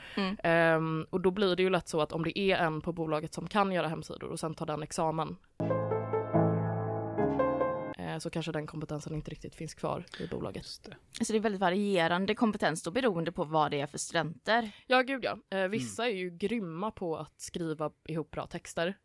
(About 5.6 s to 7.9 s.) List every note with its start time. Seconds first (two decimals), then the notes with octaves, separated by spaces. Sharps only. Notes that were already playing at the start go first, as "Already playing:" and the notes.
Already playing: A1 A2 E3 G#3
5.70 C5
5.91 A4
6.13 A4
6.33 A1 A2 E3 G#3
7.17 D#2 C#3 G#3 G#4
7.39 C5
7.61 C5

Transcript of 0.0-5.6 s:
Mm. Ehm, och då blir det ju lätt så att om det är en på bolaget som kan göra hemsidor och sen tar den examen eh,